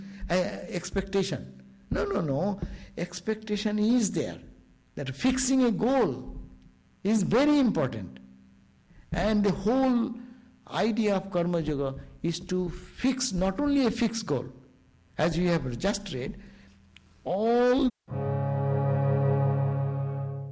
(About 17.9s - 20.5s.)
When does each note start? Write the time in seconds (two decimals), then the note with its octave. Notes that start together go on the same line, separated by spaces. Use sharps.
18.10 G#2 C#3